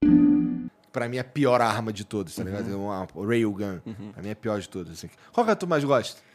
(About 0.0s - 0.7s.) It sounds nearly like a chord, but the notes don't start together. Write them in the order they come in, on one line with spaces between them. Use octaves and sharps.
D4 A#3 F3 B3